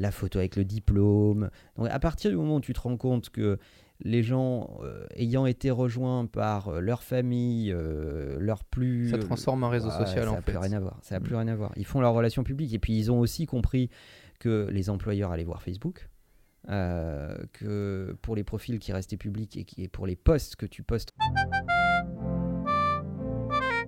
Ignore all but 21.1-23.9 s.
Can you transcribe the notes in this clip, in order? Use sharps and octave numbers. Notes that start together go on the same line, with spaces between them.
F1 F2 C3 A5
G5
G5
C2 C3 F3 F5
C2 C3 F3 A3 C4
F2 D3 G3 D5
A#1 A#2 A3 C4
D5
C5
A#4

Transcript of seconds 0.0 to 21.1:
La photo avec le diplôme. Donc à partir du moment où tu te rends compte que les gens euh, ayant été rejoints par euh, leur famille, euh, leur plus... Ça transforme un réseau social en fait. Plus rien à voir. Ça n'a plus rien à voir. Ils font leur relation publique et puis ils ont aussi compris que les employeurs allaient voir Facebook. que pour les profils qui restaient publics et, qui, pour les postes que tu postes